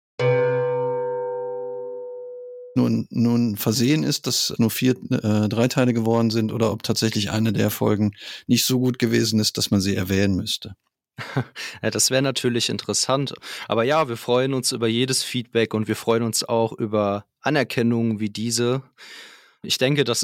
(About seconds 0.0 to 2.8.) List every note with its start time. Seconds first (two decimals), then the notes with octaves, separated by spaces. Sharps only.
0.19 C3 B4